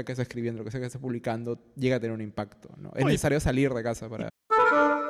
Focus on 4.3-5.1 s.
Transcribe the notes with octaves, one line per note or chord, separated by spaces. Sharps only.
A4
B4
A#4
D4